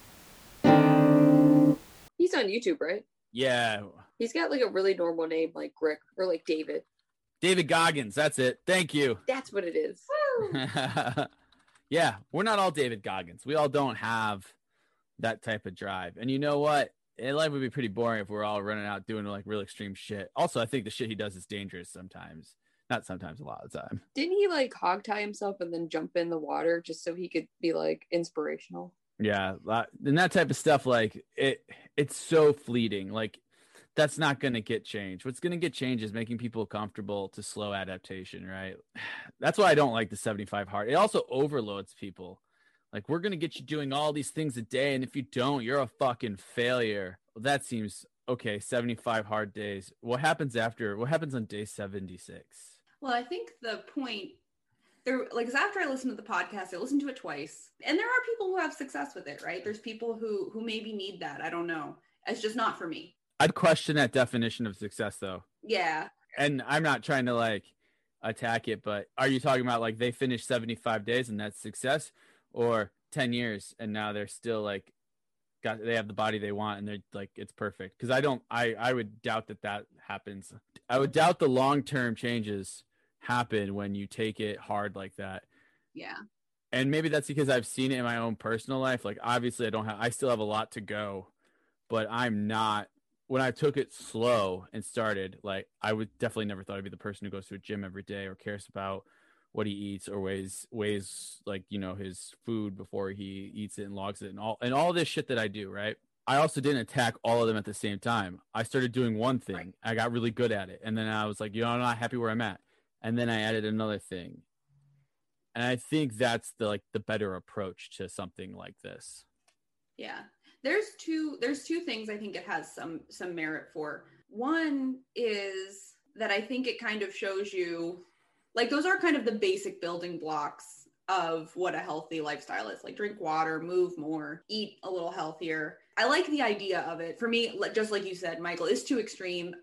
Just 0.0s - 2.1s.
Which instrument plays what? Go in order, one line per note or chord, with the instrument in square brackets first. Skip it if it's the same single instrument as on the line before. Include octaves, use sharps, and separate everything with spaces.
[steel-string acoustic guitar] D3 D#3 C4 D4